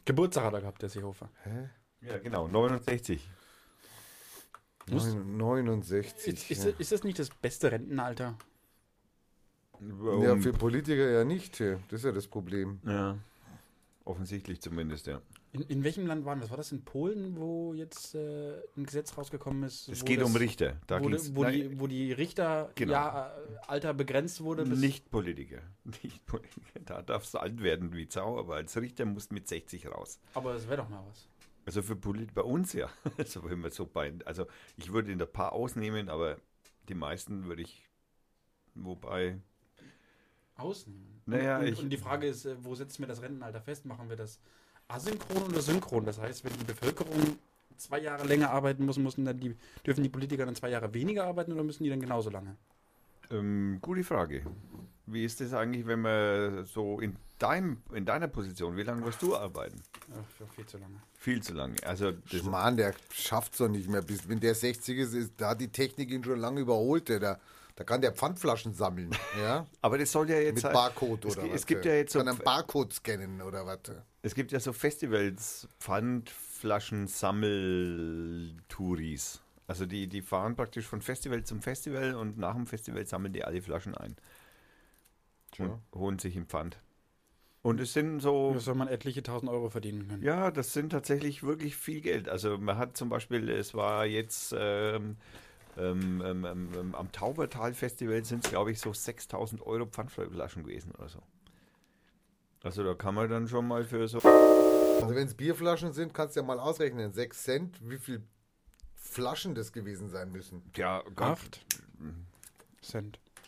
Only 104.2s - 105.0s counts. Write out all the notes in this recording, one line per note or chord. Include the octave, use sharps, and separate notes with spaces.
D#4 F#4 A4 C5 D5 D#5